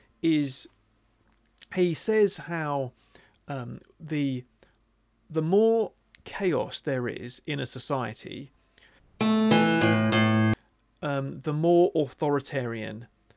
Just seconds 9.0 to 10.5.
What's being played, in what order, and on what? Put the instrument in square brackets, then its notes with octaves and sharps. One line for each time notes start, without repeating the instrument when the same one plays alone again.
[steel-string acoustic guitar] A3
E3
A2
A2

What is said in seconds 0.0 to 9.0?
is he says how um, the the more chaos there is in a society,